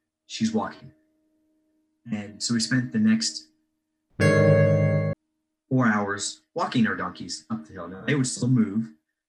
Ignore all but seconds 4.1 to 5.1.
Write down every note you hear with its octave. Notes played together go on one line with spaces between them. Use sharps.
G#2 D3 D#3 C#5 C7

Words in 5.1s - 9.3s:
four hours walking our donkeys up the hill. Now they would still move,